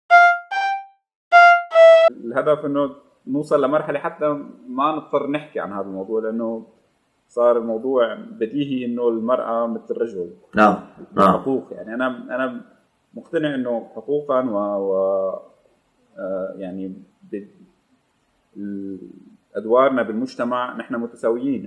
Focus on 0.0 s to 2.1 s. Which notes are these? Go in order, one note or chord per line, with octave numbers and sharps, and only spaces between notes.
F5
G5
F5
E5